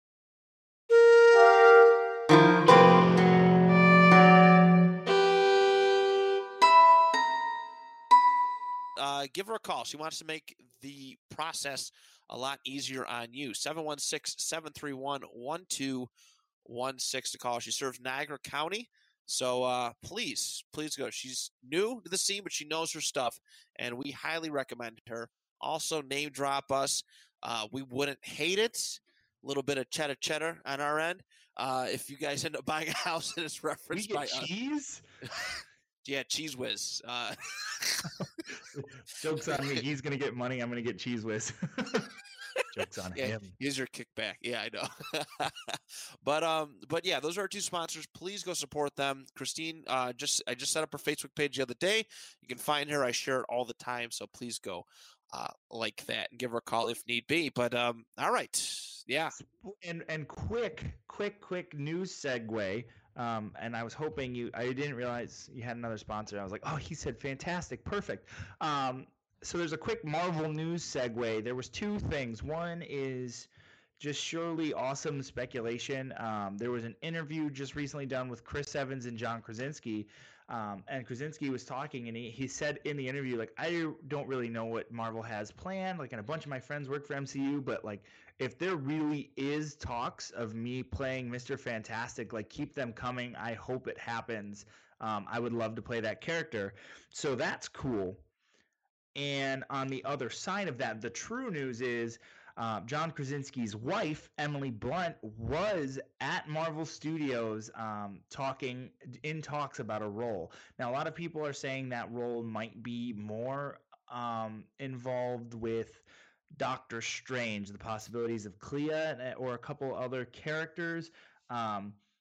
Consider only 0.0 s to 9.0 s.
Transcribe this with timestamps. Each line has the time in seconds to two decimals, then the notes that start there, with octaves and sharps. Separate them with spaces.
0.90 A#4
1.33 G4 F5
2.29 D#3 F3 E4
2.68 F3 A#3 C4 F#4 G#4 B4
3.17 F#3
3.73 D5
4.11 F#3
5.07 G4 B4
6.62 E5 B5
7.14 A#5
8.11 B5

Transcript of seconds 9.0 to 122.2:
uh, give her a call. She wants to make the process a lot easier on you. 716 731 1216 to call. She serves Niagara County. So uh, please, please go. She's new to the scene, but she knows her stuff, and we highly recommend her. Also, name drop us. Uh, we wouldn't hate it. A little bit of cheddar cheddar on our end. Uh, if you guys end up buying a house and it's referenced by us. cheese? Yeah, Cheez Whiz. Uh, Joke's on me. He's going to get money. I'm going to get Cheez Whiz. Joke's on Yeah, him. here's your kickback. Yeah, I know. but um, but yeah, those are our two sponsors. Please go support them. Christine, uh, just I just set up her Facebook page the other day. You can find her. I share it all the time, so please go uh like that and give her a call if need be. But um, all right, yeah. and and quick quick quick news segue um and i was hoping you i didn't realize you had another sponsor i was like oh he said fantastic perfect um so there's a quick marvel news segue there was two things one is just surely awesome speculation um, there was an interview just recently done with chris evans and john krasinski um, and Krasinski was talking, and he, he said in the interview, like, I don't really know what Marvel has planned. Like, and a bunch of my friends work for MCU, but like, if there really is talks of me playing Mr. Fantastic, like keep them coming. I hope it happens. Um, I would love to play that character. So that's cool. And on the other side of that, the true news is uh, John Krasinski's wife, Emily Blunt, was at Marvel Studios um, talking in talks about a role. Now, a lot of people are saying that role might be more um, involved with Doctor Strange, the possibilities of Clea or a couple other characters. Um,